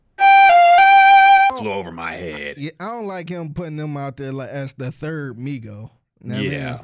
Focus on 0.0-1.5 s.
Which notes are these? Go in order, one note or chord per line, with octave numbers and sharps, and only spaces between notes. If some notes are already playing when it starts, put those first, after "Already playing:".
G5
F5
G5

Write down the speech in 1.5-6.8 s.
it flew over my head. Yeah, I don't like him putting them out there like as the third Migo. Know I Yeah.